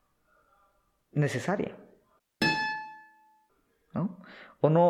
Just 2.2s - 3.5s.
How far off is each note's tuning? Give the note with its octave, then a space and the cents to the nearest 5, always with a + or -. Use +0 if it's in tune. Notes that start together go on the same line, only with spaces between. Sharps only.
A5 -25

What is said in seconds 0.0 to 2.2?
necesaria,